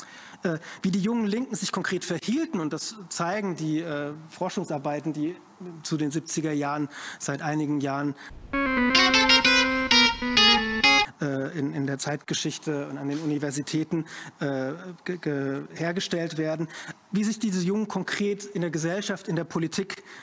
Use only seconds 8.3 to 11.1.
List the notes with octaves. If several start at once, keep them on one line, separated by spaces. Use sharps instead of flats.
C#4
C4
B3
C4
F4
F#4
A4
A#4
C4 B4
B3 A#4
B3
A3 G#4
A#3
A3
C#4 G#4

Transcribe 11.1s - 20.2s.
äh, in, in der Zeitgeschichte und an den Universitäten äh, hergestellt werden, wie sich diese Jungen konkret in der Gesellschaft, in der Politik,